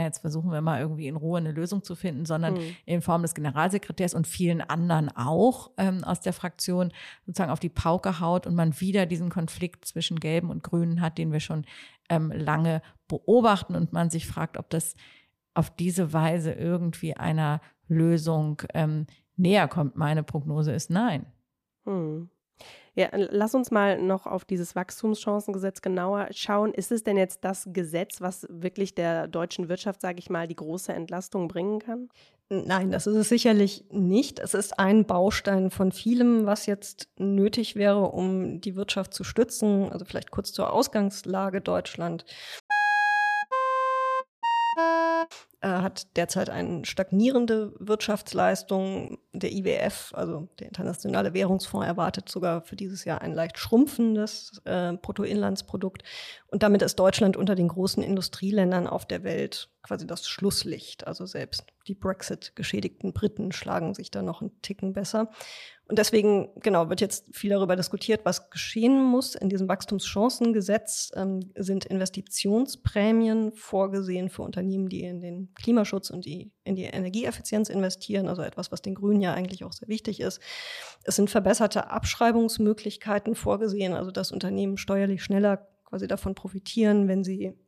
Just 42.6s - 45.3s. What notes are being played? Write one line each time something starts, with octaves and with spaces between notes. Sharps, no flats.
G#5
C5
A#5
E4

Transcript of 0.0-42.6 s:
jetzt versuchen wir mal irgendwie in Ruhe eine Lösung zu finden, sondern mhm. in Form des Generalsekretärs und vielen anderen auch ähm, aus der Fraktion sozusagen auf die Pauke haut und man wieder diesen Konflikt zwischen Gelben und Grünen hat, den wir schon ähm, lange beobachten und man sich fragt, ob das auf diese Weise irgendwie einer Lösung ähm, näher kommt. Meine Prognose ist nein. Hm. Ja, lass uns mal noch auf dieses Wachstumschancengesetz genauer schauen. Ist es denn jetzt das Gesetz, was wirklich der deutschen Wirtschaft, sage ich mal, die große Entlastung bringen kann? Nein, das ist es sicherlich nicht. Es ist ein Baustein von vielem, was jetzt nötig wäre, um die Wirtschaft zu stützen. Also vielleicht kurz zur Ausgangslage Deutschland